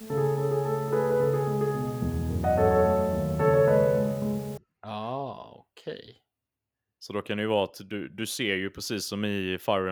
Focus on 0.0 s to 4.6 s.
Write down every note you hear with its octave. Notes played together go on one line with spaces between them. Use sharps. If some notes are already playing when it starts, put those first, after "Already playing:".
Already playing: A3
C#3 A4
G#4
A4
C#4 A4
G#4
A3 A4
A4
A3 G#4 B4
B4
C#3 A4
G#4
G#3
G#4
B2
E2
F#2
D#5 F#5
F#2 A4 C#5
A4 C#5
A3
D#2
C#3 A4 C#5
A4 C#5
G#3 B4 D#5
G#3
G#3